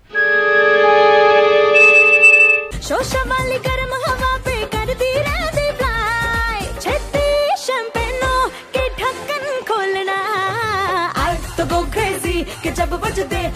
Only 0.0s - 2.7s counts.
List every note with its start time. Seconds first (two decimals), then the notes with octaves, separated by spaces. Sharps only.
0.15 G#4 A4 D5 G#6
0.83 G#5
1.74 E7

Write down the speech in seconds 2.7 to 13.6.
शोशा वाली गर्म हवा पे कर दी रहती फ्लाई छेती शैंपेनो के ढक्कन खोलना। आई तो गो क्रेजी कि जब बजते